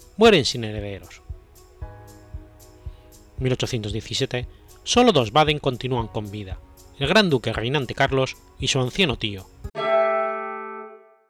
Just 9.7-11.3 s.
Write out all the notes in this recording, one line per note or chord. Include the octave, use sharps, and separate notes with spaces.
A3 G4 E5